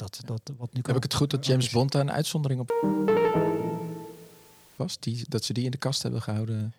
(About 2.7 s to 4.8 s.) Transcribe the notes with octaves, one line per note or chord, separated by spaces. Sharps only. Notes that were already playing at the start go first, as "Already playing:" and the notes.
Already playing: A#4
D#3 G3
A#1 A4
A#4
A4
G#2 E3 G#3
A#1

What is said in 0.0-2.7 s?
Dat, dat, wat nu Heb ik het goed dat James Bond daar een uitzondering op